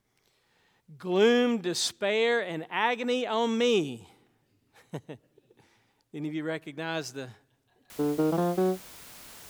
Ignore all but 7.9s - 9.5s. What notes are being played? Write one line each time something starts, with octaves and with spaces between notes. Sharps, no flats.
D3
D#3
E3
F3
F#3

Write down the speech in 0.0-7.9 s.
Gloom, despair, and agony on me Any of you recognize the